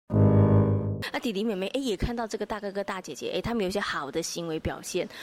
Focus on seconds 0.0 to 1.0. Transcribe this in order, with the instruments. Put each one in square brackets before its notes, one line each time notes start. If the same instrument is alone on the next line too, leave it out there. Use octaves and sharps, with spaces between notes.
[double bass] G#1 G2